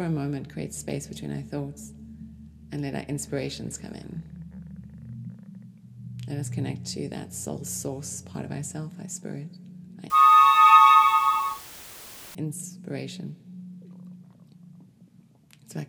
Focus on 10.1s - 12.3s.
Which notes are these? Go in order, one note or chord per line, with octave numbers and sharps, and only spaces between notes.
A5 C#6 D#6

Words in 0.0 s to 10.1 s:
a moment create space between our thoughts and let our inspirations come in? Let us connect to that soul source part of ourself, our spirit, our